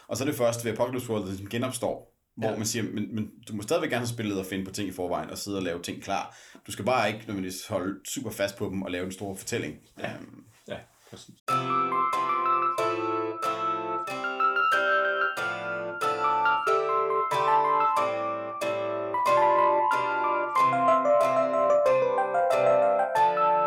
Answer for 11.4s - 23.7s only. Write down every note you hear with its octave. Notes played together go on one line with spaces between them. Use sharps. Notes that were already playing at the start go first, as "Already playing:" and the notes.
C3 F3 B3 E4 E6
D6
C6
C3 F3 B3 E4 C6
D6
E6
E6
A2 F3 A3 E4
A2 F3 A3 E4 E6
G3 C4 E4
F6
E6
F6
G3 C4 E4 G6
G6
F6
A2 F3 B3 D4
A2 F3 B3 D4 E6
D6
F6
D3 A3 E4 G4 E6
C6
C6
D3 A3 E4 G4 B5
A5
C6
E6
A2 G3 C4 E4 D6
A2 G3 C4 E4
B5
B2 G3 D4 F4 C6
A5
B5
B5
B2 G3 D4 F4 F6
D6
C3 E3 A3 C4 C6
F5
E5
D5
C3 E3 A3 C4 E5
E5
E5
D5
C3 G3 D4 C5
B4
G5
F5
C3 G3 D4 E5
E5
F5
G5
D3 F3 B3 A5
E6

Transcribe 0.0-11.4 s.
Og så er det først ved Apocalypse World, der genopstår, hvor ja. man siger, men, men du må stadigvæk gerne have spillet og finde på ting i forvejen, og sidde og lave ting klar. Du skal bare ikke nødvendigvis holde super fast på dem og lave en stor fortælling. Ja, um, ja præcis.